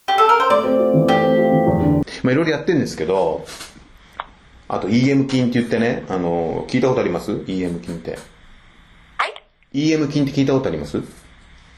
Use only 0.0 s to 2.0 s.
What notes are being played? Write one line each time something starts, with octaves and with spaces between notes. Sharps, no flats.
G4
A4
A#4
C5
A3 D5
C4
F4
E3
A3 G4
C4
F4
E3
E2
D3